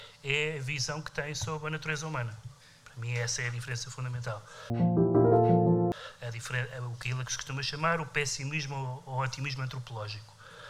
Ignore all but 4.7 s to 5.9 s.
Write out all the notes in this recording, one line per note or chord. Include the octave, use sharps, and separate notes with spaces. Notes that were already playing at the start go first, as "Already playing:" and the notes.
Already playing: A#2
F3
F3 E4 G4
A#2 E4 G4
A#4
A#2 F4 A4
F3
F3